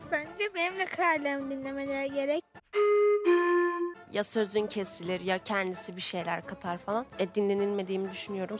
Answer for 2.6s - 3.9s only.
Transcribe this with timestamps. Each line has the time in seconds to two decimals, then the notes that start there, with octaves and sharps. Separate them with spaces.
2.74 G#4
3.24 F4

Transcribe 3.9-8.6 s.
Ya sözün kesilir ya kendisi bir şeyler katar falan. E, dinlenilmediğimi düşünüyorum.